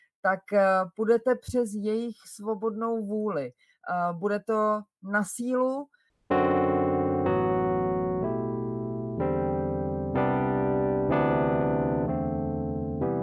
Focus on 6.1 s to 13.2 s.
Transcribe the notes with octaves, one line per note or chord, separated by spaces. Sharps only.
F#2 D3 F#3 C4 F#4
A1 A2 F#3 B3 F#4
B2 A3 E4 G4
E2 D3 G3 C4
C2 C3 G3 B3 D4
D2 C3 E3 B3 D4
E2 D3 A3 C4
C3 E3 G3 B3